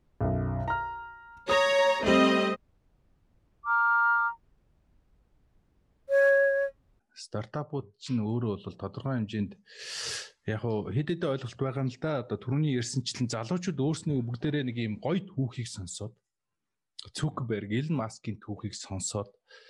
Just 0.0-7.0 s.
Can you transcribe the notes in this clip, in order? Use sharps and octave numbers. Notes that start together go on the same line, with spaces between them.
B1 F#2
A#5 F6
C#5 A#5 D#6
G3 A3 C4 D#5
A#5 D6 F6
C#5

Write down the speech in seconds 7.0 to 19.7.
Стартапууд чинь өөрөө бол тодорхой хэмжээнд яг хуу хэд хэдэн ойлголт байгаа юм л да. Одоо түрүүний ярьсанчлан залуучууд өөрснөө бүгдээрээ нэг юм гоё түүхийг сонсоод Цукерберг, Элон Маскийн түүхийг сонсоод